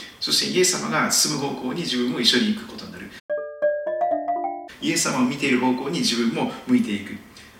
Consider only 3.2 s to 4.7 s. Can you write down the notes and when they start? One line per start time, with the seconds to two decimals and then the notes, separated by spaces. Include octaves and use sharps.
3.30 D5
3.38 A4
3.62 C#5 D5
3.86 F4 D#5
4.01 F5
4.11 D4 E5
4.28 F5
4.36 F4
4.44 G5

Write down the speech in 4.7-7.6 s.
イエス様を見ている方向に自分も向いていく。